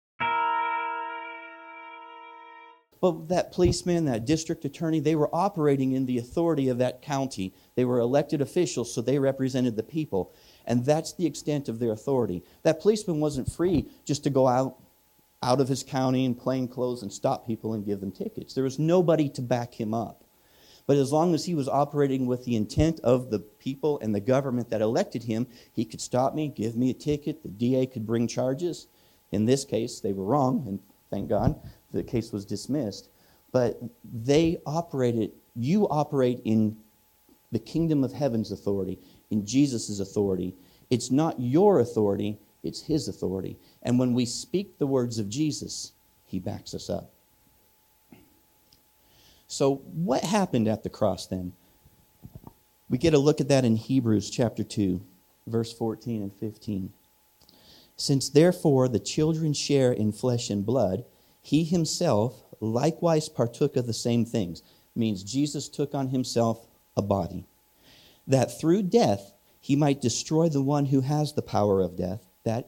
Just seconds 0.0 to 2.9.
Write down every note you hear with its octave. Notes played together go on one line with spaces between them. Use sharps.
E4 A#4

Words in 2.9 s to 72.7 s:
But that policeman, that district attorney, they were operating in the authority of that county. They were elected officials, so they represented the people. And that's the extent of their authority. That policeman wasn't free just to go out out of his county in plain clothes and stop people and give them tickets. There was nobody to back him up. But as long as he was operating with the intent of the people and the government that elected him, he could stop me, give me a ticket, the DA could bring charges. In this case, they were wrong, and thank God the case was dismissed. But they operated, you operate in the kingdom of heaven's authority, in Jesus' authority. It's not your authority, it's his authority. And when we speak the words of Jesus, he backs us up. So, what happened at the cross then? We get a look at that in Hebrews chapter 2, verse 14 and 15. Since therefore the children share in flesh and blood, he himself likewise partook of the same things. Means Jesus took on himself a body, that through death he might destroy the one who has the power of death, that